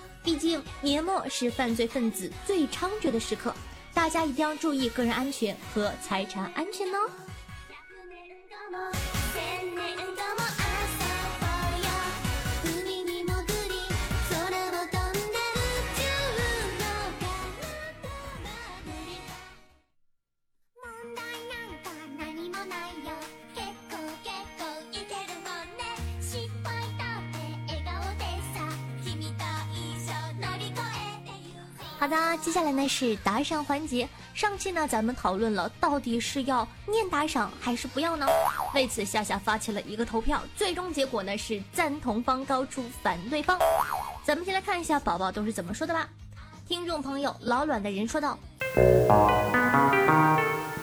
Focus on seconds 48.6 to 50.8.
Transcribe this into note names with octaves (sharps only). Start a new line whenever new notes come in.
C5
B1
G#2
B4
B3
C#3
G4
D#3
A4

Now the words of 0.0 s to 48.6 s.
毕竟年末是犯罪分子最猖獗的时刻，大家一定要注意个人安全和财产安全哦。的，接下来呢是打赏环节。上期呢咱们讨论了到底是要念打赏还是不要呢？为此夏夏发起了一个投票，最终结果呢是赞同方高出反对方。咱们先来看一下宝宝都是怎么说的吧。听众朋友老卵的人说道